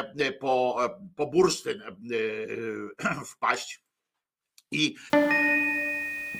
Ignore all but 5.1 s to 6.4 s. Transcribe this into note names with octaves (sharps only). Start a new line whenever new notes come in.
D4
A#6 D#7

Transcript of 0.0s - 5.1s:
po, po bursztyn wpaść i